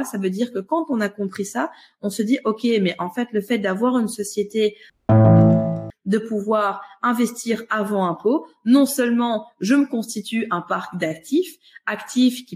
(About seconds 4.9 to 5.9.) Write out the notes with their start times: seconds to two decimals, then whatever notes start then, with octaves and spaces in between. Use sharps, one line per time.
5.09 A2 E5
5.25 E3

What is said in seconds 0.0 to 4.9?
Ça veut dire que quand on a compris ça, on se dit, OK, mais en fait, le fait d'avoir une société,